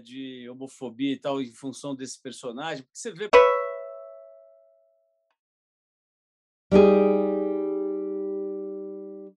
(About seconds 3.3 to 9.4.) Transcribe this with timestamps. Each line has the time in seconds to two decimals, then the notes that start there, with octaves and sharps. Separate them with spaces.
3.33 B4 C#5 E5
6.71 G3 D#4 G4 G#4